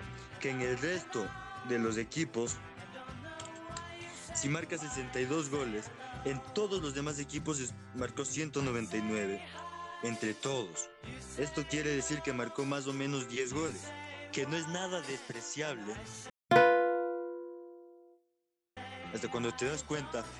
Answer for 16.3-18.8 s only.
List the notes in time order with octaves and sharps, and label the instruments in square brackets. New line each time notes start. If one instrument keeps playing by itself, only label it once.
[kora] F4 B4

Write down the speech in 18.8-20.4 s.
hasta cuando te das cuenta